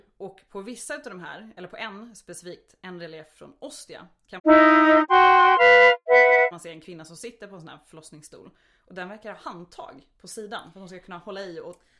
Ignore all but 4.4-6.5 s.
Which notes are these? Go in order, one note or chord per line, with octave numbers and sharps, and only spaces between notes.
D#4 E4 D#5
F#4 G5 C6
B4 F5
B4 E5 F#5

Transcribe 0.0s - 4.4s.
Och på vissa utav de här, eller på en specifikt, en relief från Ostia kan